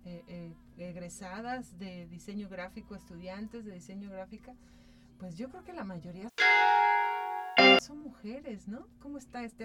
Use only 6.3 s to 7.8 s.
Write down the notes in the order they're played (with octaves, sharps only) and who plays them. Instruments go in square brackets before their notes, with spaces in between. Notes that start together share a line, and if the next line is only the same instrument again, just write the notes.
[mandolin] F#4 G#4 A#4
[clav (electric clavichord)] G3 C4 [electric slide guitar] F5